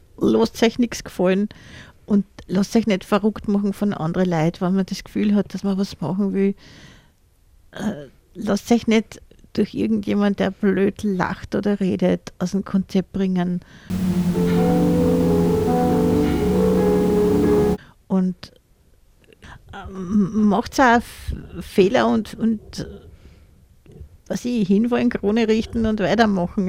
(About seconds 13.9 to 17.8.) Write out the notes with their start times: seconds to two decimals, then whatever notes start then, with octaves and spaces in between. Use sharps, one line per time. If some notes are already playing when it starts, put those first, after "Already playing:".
Already playing: F#1 F#2 F3 A3
14.05 F3
14.34 F1 A4
14.50 A4
14.56 B3 B4
14.64 D3
14.78 A4
14.93 F2 B4
15.00 A4
15.22 F1 G#4
15.45 A4
15.52 F1
15.67 B3 B4
15.81 D3
15.89 A4
16.10 D2 A4
16.33 G#4
16.41 F#3
16.50 B4
16.56 A4
16.70 C#3
16.77 G#4
16.99 A3
17.10 G#4
17.21 A4
17.29 D2
17.43 G#4
17.58 F#3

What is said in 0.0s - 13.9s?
lasst euch nichts gefallen und lasst euch nicht verrückt machen von anderen Leuten, wenn man das Gefühl hat, dass man was machen will. Äh, lasst euch nicht durch irgendjemand, der blöd lacht oder redet, aus dem Konzept bringen